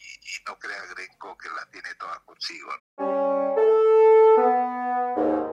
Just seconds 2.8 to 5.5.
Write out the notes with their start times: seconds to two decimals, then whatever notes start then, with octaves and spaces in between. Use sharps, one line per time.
2.98 G3 C#4
3.57 A4
4.37 B3
5.16 D#2 G#2